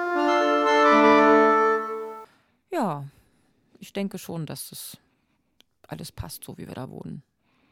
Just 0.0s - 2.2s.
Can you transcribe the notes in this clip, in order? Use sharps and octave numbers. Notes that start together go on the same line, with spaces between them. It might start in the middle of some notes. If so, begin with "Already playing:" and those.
Already playing: F4
D4 F6
C6 E6
A4
D4 C6 E6
B5 D6
A3
B5 D6
A4